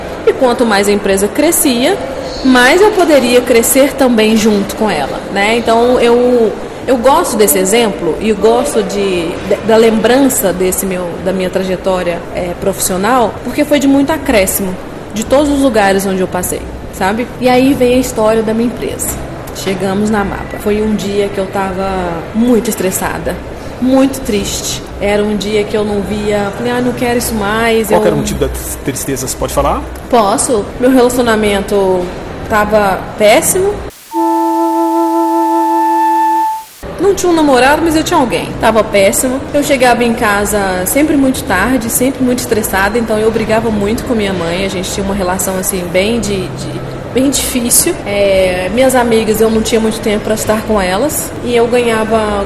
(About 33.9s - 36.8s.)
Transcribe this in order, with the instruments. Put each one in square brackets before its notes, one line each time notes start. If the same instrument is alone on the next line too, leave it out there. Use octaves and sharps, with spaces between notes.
[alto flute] E4 [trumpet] A5